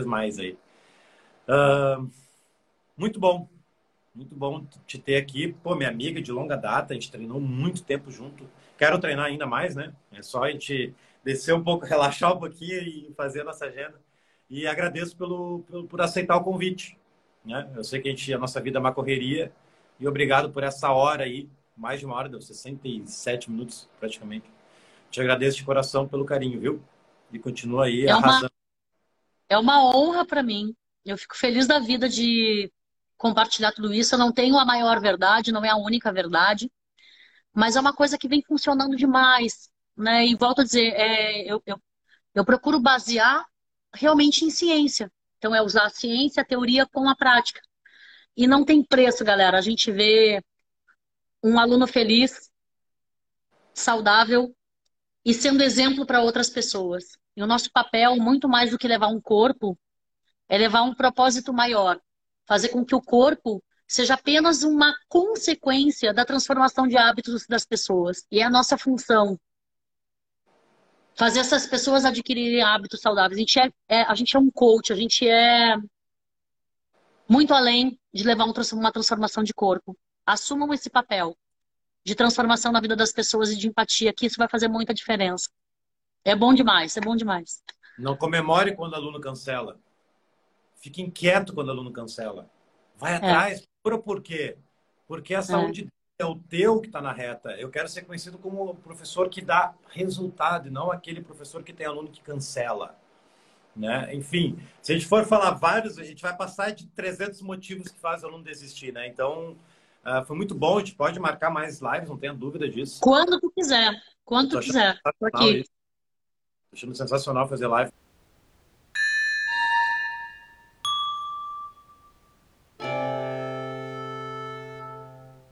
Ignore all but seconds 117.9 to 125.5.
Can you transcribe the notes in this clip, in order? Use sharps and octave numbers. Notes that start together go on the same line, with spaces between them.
G#6 A6 D#7
A#5
D6
C3 A4 D5 G#5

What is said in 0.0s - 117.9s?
mais aí. Uh, muito bom. Muito bom te ter aqui. Pô, minha amiga de longa data, a gente treinou muito tempo junto. Quero treinar ainda mais, né? É só a gente descer um pouco, relaxar um pouquinho e fazer a nossa agenda. E agradeço pelo, pelo por aceitar o convite. Né? Eu sei que a, gente, a nossa vida é uma correria. E obrigado por essa hora aí. Mais de uma hora, deu 67 minutos praticamente. Te agradeço de coração pelo carinho, viu? E continua aí é arrasando. Uma, é uma honra para mim. Eu fico feliz da vida de compartilhar tudo isso. Eu não tenho a maior verdade, não é a única verdade, mas é uma coisa que vem funcionando demais. Né? E volto a dizer, é, eu, eu, eu procuro basear realmente em ciência. Então, é usar a ciência, a teoria com a prática. E não tem preço, galera. A gente vê um aluno feliz, saudável e sendo exemplo para outras pessoas. E o nosso papel, muito mais do que levar um corpo, é levar um propósito maior. Fazer com que o corpo seja apenas uma consequência da transformação de hábitos das pessoas. E é a nossa função. Fazer essas pessoas adquirirem hábitos saudáveis. A gente é, é a gente é um coach, a gente é muito além de levar uma transformação de corpo. Assumam esse papel de transformação na vida das pessoas e de empatia, que isso vai fazer muita diferença. É bom demais, é bom demais. Não comemore quando o aluno cancela. Fique inquieto quando o aluno cancela. Vai é. atrás, é. procura por quê? Porque a saúde é, é o teu que está na reta. Eu quero ser conhecido como o professor que dá resultado, e não aquele professor que tem aluno que cancela. Né? Enfim, se a gente for falar vários, a gente vai passar de 300 motivos que faz o aluno desistir, né? Então, uh, foi muito bom, a gente pode marcar mais lives, não tenha dúvida disso. Quando tu quiser, quando tu quiser. Tô aqui. Tô achando sensacional fazer live